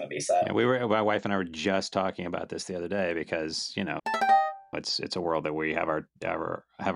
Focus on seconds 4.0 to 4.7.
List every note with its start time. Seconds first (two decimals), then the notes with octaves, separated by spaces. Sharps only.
4.06 A5
4.14 E5
4.21 G5
4.29 D#5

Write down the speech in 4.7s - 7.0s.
it's it's a world that we have our, our have